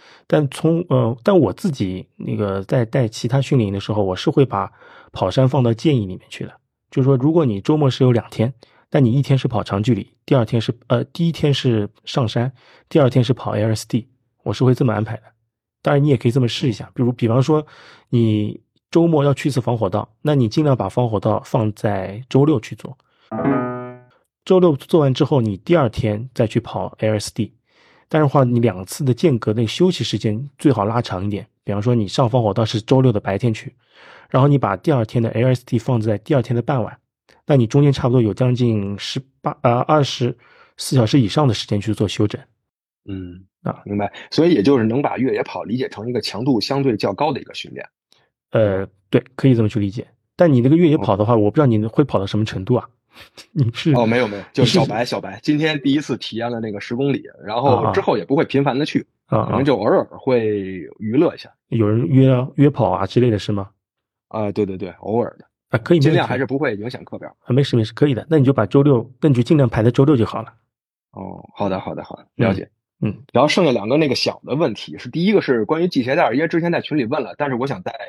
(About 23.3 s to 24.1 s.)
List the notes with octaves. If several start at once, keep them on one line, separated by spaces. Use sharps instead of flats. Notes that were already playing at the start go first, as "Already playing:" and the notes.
A2
E2
C#3
B2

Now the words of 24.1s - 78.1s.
周六做完之后，你第二天再去跑 LSD。但是话，你两次的间隔那个休息时间最好拉长一点。比方说，你上防火道是周六的白天去，然后你把第二天的 LSD 放在第二天的傍晚，那你中间差不多有将近十八呃二十四小时以上的时间去做休整。嗯啊，明白。所以也就是能把越野跑理解成一个强度相对较高的一个训练。呃，对，可以这么去理解。但你那个越野跑的话，我不知道你会跑到什么程度啊？你是哦，没有没有，就小白小白，今天第一次体验了那个十公里，然啊后啊之后也不会频繁的去，可能，就偶尔会娱乐一下。有人约约跑啊之类的是吗？啊，对对对，偶尔的，啊，可以，尽量还是不会影响课表。啊，没事没事，可以的。那你就把周六，那你就尽量排在周六就好了。哦，好的好的好的，了解。嗯，然后剩下两个那个小的问题是，第一个是关于系鞋带，因为之前在群里问了，但是我想再